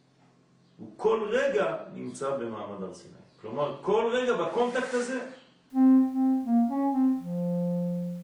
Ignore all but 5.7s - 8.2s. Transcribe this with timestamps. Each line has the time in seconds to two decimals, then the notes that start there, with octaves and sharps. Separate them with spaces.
5.73 C4
6.09 C4
6.44 A#3
6.68 C#4
6.92 C4
7.17 F3